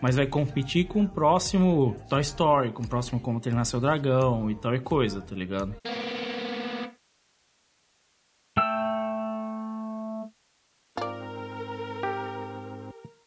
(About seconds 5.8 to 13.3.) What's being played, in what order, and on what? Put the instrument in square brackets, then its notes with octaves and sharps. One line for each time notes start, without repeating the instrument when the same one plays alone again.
[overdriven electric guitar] A#3 B3
[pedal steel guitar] A3 G5 E6
[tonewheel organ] G#2 C4 [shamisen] F4 D5 [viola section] A#4
[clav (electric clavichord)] G4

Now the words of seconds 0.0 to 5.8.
Mas vai competir com o próximo Toy Story, com o próximo Como Treinar Seu Dragão e tal e coisa, tá ligado?